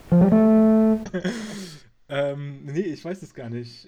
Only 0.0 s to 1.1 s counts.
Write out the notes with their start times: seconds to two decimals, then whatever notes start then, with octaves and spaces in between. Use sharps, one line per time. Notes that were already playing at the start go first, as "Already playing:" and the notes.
0.12 F3
0.21 G3
0.32 A3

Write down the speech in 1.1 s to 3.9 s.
ähm, nee, ich weiß es gar nicht.